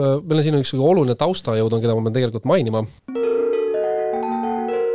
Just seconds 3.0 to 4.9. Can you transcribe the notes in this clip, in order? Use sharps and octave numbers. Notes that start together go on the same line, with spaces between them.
C4
A#4
F#4 A4
D4
F#4 A4
F#4
D#5
A4 F#5
F#4
A#3 G5
A5
A#3 G5
A4 F#5
F#4
A#4
F#4 C5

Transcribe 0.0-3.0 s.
meil on siin üks oluline taustajõud on, keda ma pean tegelikult mainima,